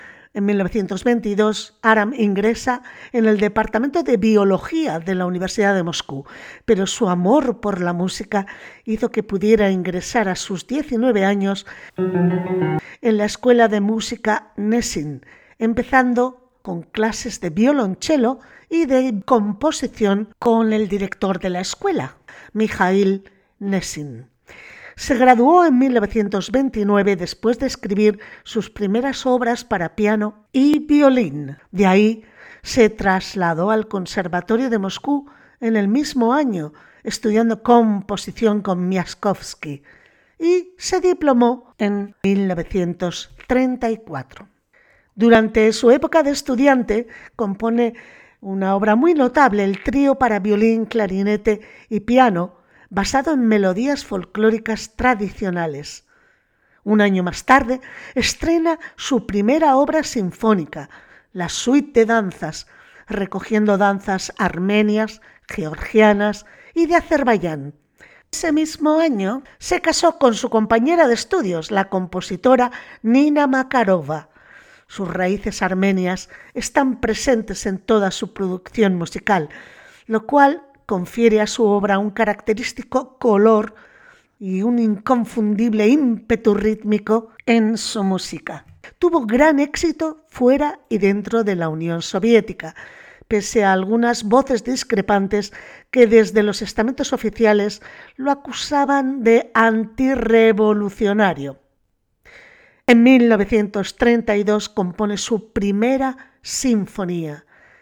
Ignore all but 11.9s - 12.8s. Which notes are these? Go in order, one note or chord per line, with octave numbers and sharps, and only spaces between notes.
F#3
F3
F#3
F#3
D#3